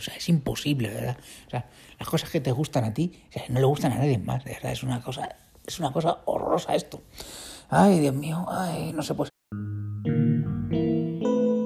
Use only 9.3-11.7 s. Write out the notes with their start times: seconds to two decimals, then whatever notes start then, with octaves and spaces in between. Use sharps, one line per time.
9.52 G#2
10.05 A#2 D3 D#3 A#3
10.42 A1 G2
10.71 E3 A#3 E4
11.21 A3 C4 B4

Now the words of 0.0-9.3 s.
sea, es imposible, ¿verdad? O sea, las cosas que te gustan a ti, o sea, no le gustan a nadie más, verdad, es una cosa, es una cosa horrorosa esto. Ay, Dios mío, ay, no se puede